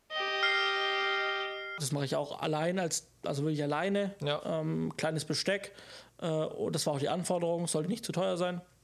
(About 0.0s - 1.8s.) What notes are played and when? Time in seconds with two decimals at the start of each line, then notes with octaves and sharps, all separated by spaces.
0.12 G4 D#5
0.43 F6 C7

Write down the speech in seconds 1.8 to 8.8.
Das mache ich auch allein, als, also wirklich alleine. Ja. Ähm, kleines Besteck. Äh, das war auch die Anforderung, sollte nicht zu teuer sein.